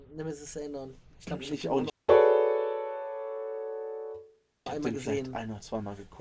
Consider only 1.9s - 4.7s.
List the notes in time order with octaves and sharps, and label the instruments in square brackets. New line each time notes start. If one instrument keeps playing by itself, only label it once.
[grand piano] F#4 G#4 A4 B4 C#5 D5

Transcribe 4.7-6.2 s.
Ich einmal gesehen. ein oder zweimal geguckt.